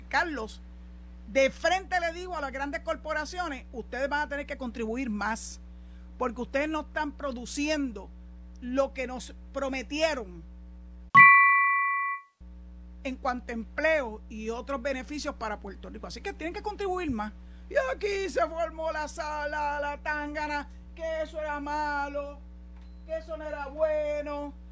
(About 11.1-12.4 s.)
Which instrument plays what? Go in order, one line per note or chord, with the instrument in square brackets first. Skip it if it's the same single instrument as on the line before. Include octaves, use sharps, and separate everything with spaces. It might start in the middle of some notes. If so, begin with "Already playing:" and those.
[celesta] C#6 B6 D7